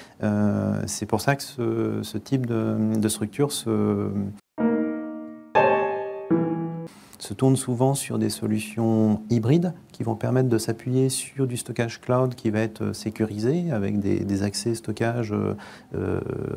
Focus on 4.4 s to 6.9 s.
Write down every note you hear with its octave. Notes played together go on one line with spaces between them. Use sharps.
A#3 D#4
G4 C5 C#5 D#5 G#5 A5
E3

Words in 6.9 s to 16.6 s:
se tourne souvent sur des solutions hybrides qui vont permettre de s'appuyer sur du stockage cloud qui va être sécurisé avec des, accès stockage euh,